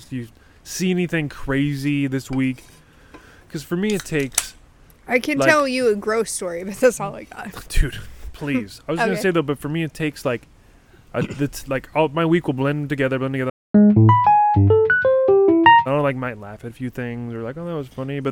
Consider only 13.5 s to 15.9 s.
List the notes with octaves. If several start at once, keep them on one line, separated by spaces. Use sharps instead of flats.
G#3
A2
B5
G#5
G2
A4
F#6
C5
G4
E4
A#5